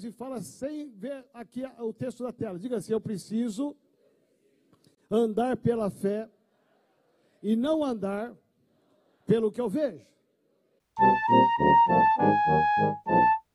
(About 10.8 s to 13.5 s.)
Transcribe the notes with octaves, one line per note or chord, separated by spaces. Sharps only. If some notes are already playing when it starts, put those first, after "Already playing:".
C2 B2 G3 C4 A5
A#2 G3 C4 A#5
D2 C#3 F#3 A#5
C2 A#2 F3 A3 A5
G#2 D#3 G3 B3 D4 G#5
D#2 D#3 F#3
G#2 D#3 G3
B1 A2 F3 G#3 A5